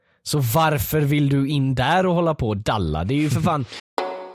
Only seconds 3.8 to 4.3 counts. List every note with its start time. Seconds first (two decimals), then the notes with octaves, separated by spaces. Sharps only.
3.98 F#3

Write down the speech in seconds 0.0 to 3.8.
Så varför vill du in där och hålla på och dalla? Det är ju för fan,